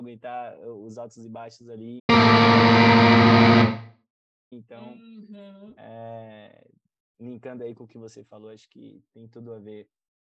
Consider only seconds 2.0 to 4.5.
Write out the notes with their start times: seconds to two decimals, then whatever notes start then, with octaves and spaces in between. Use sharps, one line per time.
2.10 A2 A#3